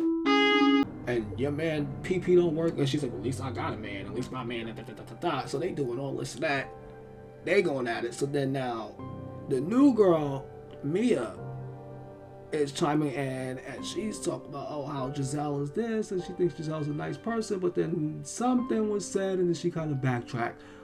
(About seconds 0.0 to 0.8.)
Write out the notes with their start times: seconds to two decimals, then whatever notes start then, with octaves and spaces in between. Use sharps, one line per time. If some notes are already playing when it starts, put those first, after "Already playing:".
Already playing: E4
0.25 C#4 G#4
0.52 D4
0.61 C#4